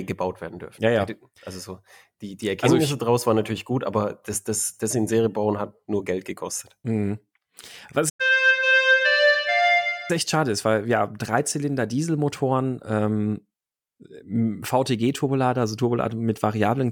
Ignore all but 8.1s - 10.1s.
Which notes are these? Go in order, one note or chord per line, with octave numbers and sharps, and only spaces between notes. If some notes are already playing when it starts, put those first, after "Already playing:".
C5
C5
D5
F5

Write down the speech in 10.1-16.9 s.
echt schade ist, weil ja, Dreizylinder Dieselmotoren, ähm, VTG-Turbolader, also Turbolader mit variablen